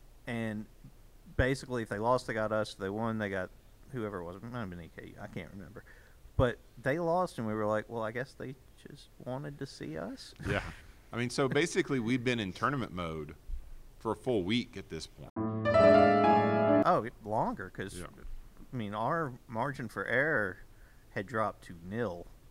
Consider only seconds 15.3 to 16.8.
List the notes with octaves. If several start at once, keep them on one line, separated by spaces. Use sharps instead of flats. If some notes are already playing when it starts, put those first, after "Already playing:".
A2
D5
E5
G#3 D4 D5
F5
A2 G#5
D4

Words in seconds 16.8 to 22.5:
Oh, longer because Yeah. I mean, our margin for error had dropped to nil